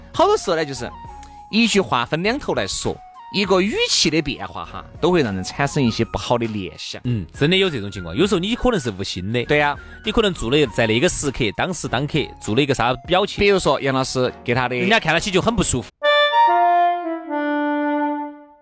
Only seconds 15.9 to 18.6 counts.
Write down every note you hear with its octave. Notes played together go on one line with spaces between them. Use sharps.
D5
A#5
F4
E4
D4